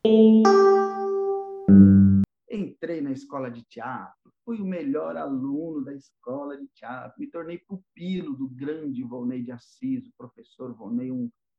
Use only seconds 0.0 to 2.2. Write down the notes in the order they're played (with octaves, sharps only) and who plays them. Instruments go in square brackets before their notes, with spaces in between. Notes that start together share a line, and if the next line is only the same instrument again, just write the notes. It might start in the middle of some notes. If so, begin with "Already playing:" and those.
[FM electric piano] A3
G4
G2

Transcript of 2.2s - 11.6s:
Entrei na escola de teatro, fui o melhor aluno da escola de teatro, me tornei pupilo do grande Volney de Assis, o professor Volney, um,